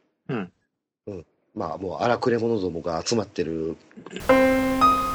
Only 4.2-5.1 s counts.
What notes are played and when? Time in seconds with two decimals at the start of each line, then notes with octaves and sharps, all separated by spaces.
4.29 C4
4.81 D#6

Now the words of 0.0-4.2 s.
な。うん。うん。まあもう荒くれ者どもが集まってる、